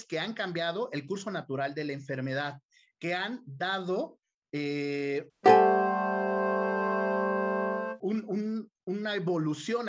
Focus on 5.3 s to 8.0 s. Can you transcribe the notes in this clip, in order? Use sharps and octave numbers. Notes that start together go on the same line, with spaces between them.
G3 A3 G4 A4 C5 F#5 G#5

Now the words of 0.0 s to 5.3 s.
que han cambiado el curso natural de la enfermedad, que han dado eh,